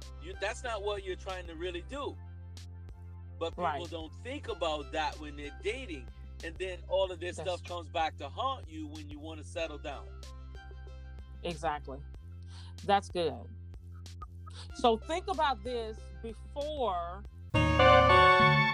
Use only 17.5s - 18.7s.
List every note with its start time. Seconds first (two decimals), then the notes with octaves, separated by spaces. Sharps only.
17.54 D#2 A2 D#4 C#5
17.79 C4 C5 D5 F#5
18.09 F#4 C#5 A5 C#6
18.40 D3 A3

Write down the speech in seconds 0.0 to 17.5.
You that's not what you're trying to really do. But people right. don't think about that when they're dating. And then all of this that's stuff true. comes back to haunt you when you want to settle down. Exactly. That's good. So think about this before